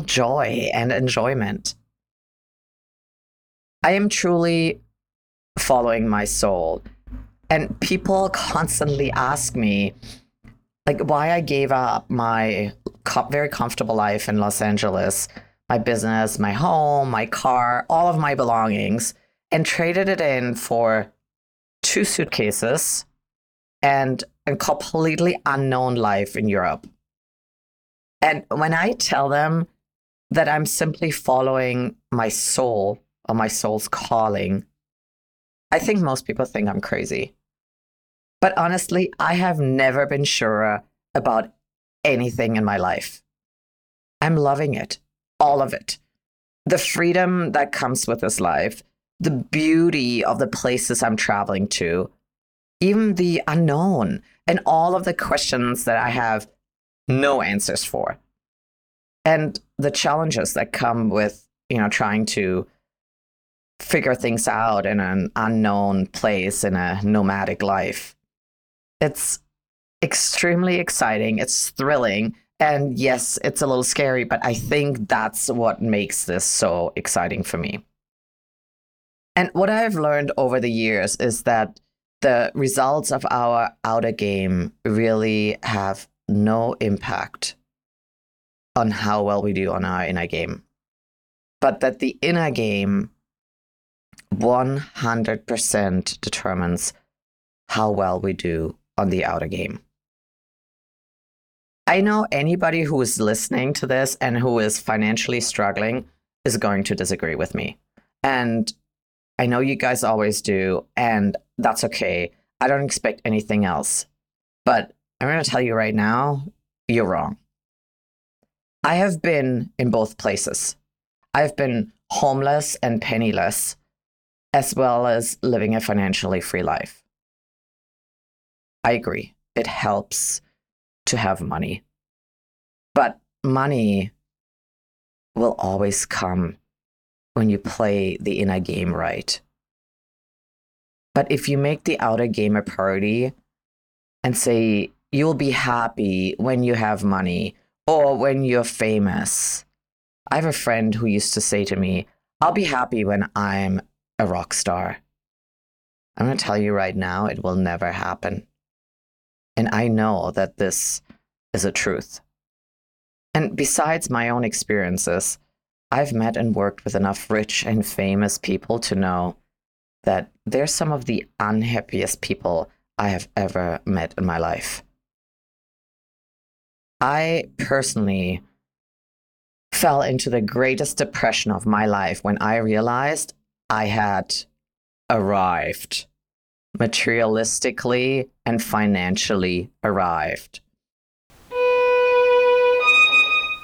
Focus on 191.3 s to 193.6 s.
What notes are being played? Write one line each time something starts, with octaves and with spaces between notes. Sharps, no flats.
B4
D#6